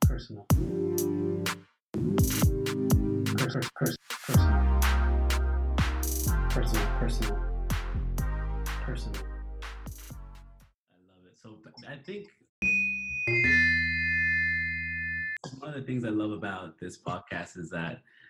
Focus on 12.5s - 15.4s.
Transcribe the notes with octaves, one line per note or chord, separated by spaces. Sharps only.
C2 D#7
A#2 C7
E2 A6 B6